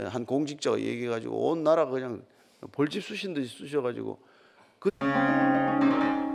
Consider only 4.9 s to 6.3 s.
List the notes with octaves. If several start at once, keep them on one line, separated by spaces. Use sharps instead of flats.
C#3 C#4
C4
D#4
C#4
D#4
C#4
C3 C#4
A#2
G#2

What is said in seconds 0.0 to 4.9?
한 공직자가 얘기해가지고 온 나라가 그냥 벌집 쑤신 듯이 쑤셔가지고 그